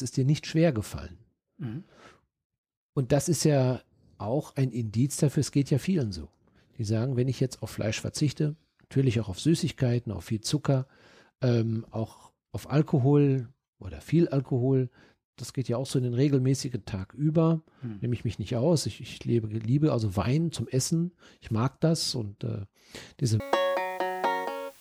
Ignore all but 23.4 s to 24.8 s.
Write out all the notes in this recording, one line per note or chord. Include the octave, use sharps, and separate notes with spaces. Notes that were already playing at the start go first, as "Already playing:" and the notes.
Already playing: C#4
F#3 C#5
F#3
F#3
C#4 A#4
C#4